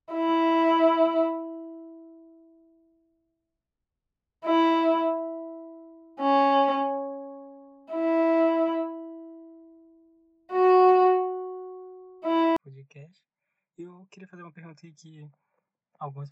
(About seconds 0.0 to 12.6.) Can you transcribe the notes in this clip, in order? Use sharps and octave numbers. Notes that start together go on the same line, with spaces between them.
E4
E4
C#4
E4
F#4
E4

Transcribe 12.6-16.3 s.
podcast. Eu queria fazer uma pergunta aqui que algumas